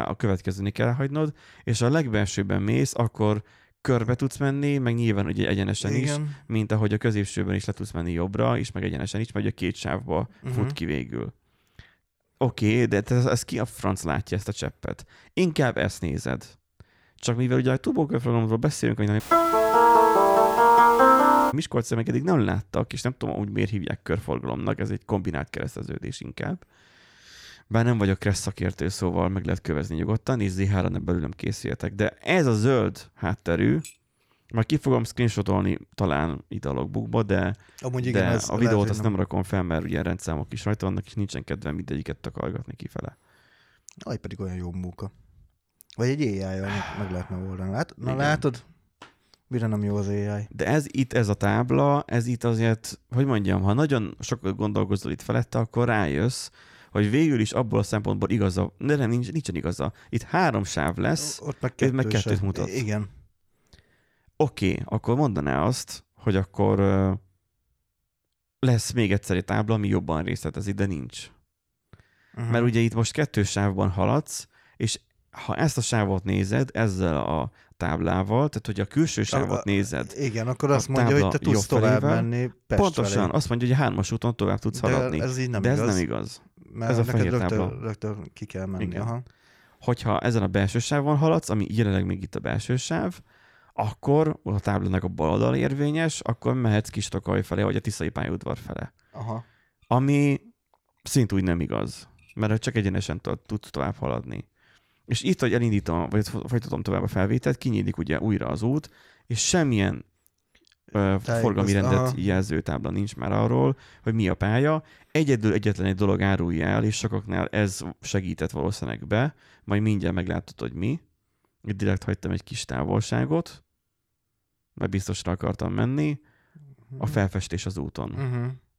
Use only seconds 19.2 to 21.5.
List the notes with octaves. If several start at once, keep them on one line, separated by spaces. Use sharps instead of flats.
E4
A3
A#3
A3
G3
A3
A#3
A#3
C4
D4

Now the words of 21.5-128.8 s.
Miskolc meg eddig nem láttak, és nem tudom, hogy miért hívják körforgalomnak, ez egy kombinált kereszteződés inkább. Bár nem vagyok kressz szakértő, szóval meg lehet kövezni nyugodtan, és ZH-ra belőlem készüljetek. De ez a zöld hátterű, majd ki fogom screenshotolni talán itt a logbookba, de, Amúgy igen, de a videót lehet, azt hogy nem rakom fel, mert ugye rendszámok is rajta vannak, és nincsen kedvem mindegyiket takargatni kifele. Aj, pedig olyan jó munka. Vagy egy meg, meg lehetne oldani. Lát, na Igen. látod? Mire nem jó az AI? De ez itt, ez a tábla, ez itt azért, hogy mondjam, ha nagyon sokat gondolkozol itt felette, akkor rájössz, hogy végül is abból a szempontból igaza, de nem, nincs, nincsen igaza. Itt három sáv lesz, Ott meg Itt kettő meg kettőt mutat. Igen. oké, okay, akkor mondaná azt, hogy akkor lesz még egyszer egy tábla, ami jobban részletezi, de nincs. Uh-huh. Mert ugye itt most kettős sávban haladsz, és ha ezt a sávot nézed ezzel a táblával, tehát hogy a külső sávot nézed, Igen, akkor azt mondja, hogy te tudsz tovább menni Pest pontosan felé. azt mondja, hogy a hármas úton tovább tudsz De haladni. ez így nem de ez igaz. nem igaz. Mert ez a fehér rögtön, tábla. rögtön ki kell menni. Igen. Aha. Hogyha ezen a belső sávon haladsz, ami jelenleg még itt a belső sáv, akkor a táblának a bal oldal érvényes, akkor mehetsz kis Tokaj felé, vagy a Tiszai pályaudvar fele. Aha. Ami szintúgy nem igaz, mert csak egyenesen tudsz tovább haladni. És itt, hogy elindítom, vagy folytatom tovább a felvételt, kinyílik ugye újra az út, és semmilyen ö, forgalmi rendet aha. jelző tábla nincs már arról, hogy mi a pálya. Egyedül egyetlen egy dolog árulja el, és sokaknál ez segített valószínűleg be, majd mindjárt meglátod, hogy mi. Itt direkt hagytam egy kis távolságot, mert biztosra akartam menni, a felfestés az úton. Uh-huh.